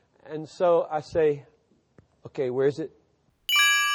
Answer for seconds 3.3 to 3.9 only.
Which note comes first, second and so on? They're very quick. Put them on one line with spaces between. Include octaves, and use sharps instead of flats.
F#7 D7 D6 G#6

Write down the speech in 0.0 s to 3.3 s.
And so I say, okay, where is it?